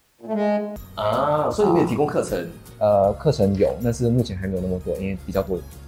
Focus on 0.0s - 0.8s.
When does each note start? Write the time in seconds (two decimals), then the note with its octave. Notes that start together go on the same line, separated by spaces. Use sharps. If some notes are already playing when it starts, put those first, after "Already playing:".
0.21 A#2
0.27 A3
0.33 G#3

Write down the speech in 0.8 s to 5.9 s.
啊，所以你们有提供课程呃，课程有，但是目前还没有那么多，因为比较多，